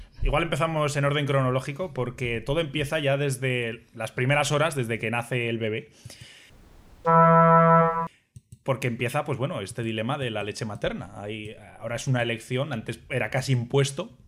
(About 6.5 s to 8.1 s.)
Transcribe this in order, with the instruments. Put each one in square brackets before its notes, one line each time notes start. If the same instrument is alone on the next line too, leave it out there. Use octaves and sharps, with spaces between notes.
[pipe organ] E3